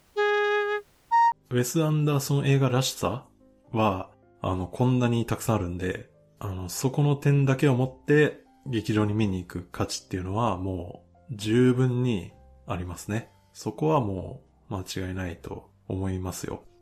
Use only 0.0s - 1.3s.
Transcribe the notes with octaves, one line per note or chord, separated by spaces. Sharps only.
G#4
A#5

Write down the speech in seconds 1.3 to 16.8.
ウェス・アンダーソン映画らしさは、あの、こんなにたくさんあるんで、あの、そこの点だけをもって劇場に見に行く価値っていうのはもう十分にありますね。そこはもう間違いないと思いますよ。